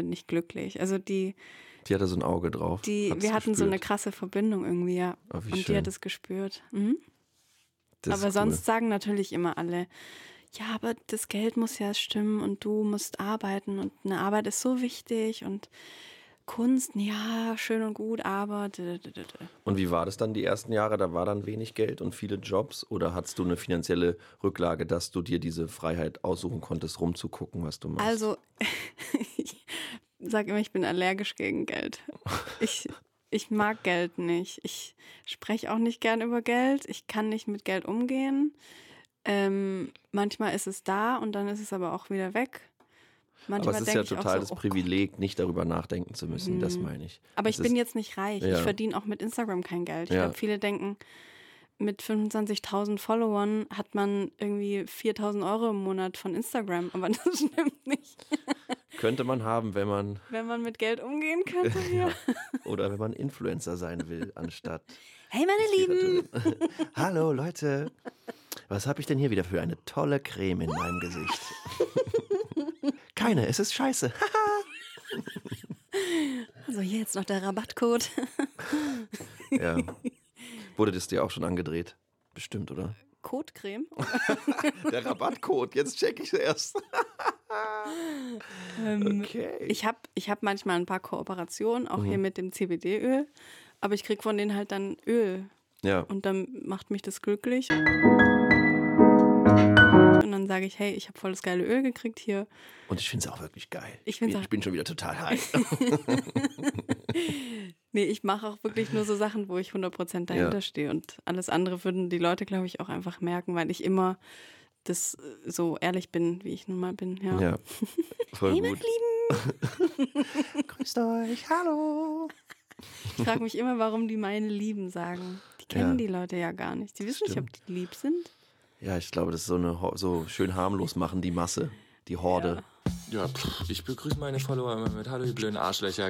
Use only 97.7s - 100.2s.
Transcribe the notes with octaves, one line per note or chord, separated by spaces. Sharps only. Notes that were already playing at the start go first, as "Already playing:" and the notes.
Already playing: D#3 G#6
B6
G#3 B3 D#4
G#6
D#3 B6
G#3 B3 D#4
G#2
F#6
D#3 F#3 D#4